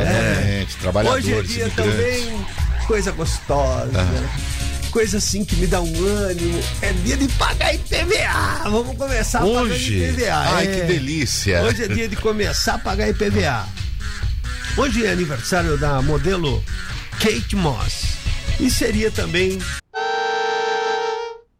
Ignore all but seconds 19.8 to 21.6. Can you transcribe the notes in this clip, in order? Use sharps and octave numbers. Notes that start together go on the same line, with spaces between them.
A4 A#4 G5